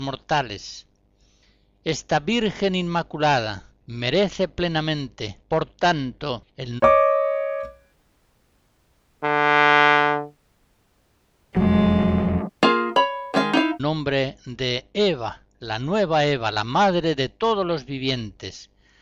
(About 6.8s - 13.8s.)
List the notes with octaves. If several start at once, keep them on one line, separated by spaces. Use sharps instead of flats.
C#5 D#5 D6
D3
E1 F2 F#3 G#3
A#3 F4 G#4 F5
C#5 B5
D#3 G#3 F#4 F5
D#4 E4 F5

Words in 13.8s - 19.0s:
nombre de Eva, la nueva Eva, la madre de todos los vivientes,